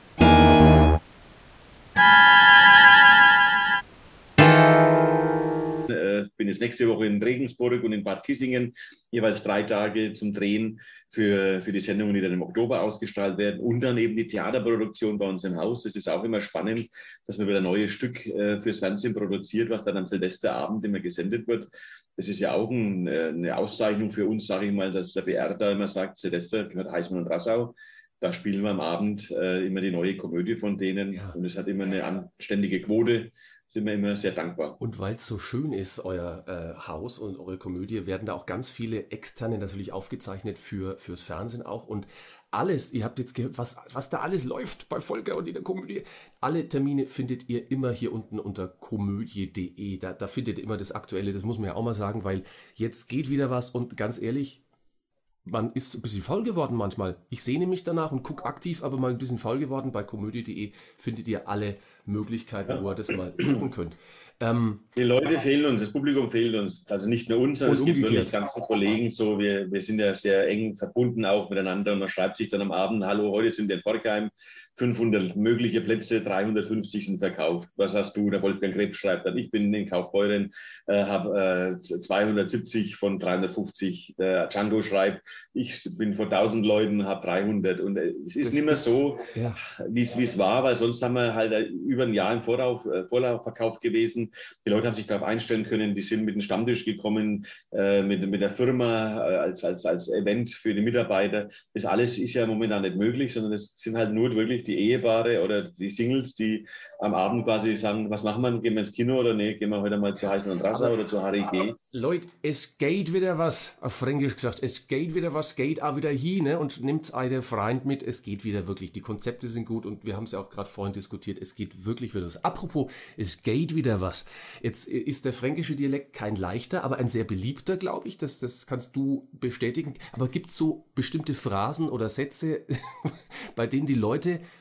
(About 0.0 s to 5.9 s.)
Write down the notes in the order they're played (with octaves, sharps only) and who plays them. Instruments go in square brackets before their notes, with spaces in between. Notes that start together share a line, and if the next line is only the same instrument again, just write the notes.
[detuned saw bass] E2 [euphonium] D#3 [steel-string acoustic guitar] A#3 D4 E4 [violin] G#5
[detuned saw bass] D#2
[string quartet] G#5 A5 B5 F6 G6 G#6
[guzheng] D#3 E3 D#4 F4 G#4 A4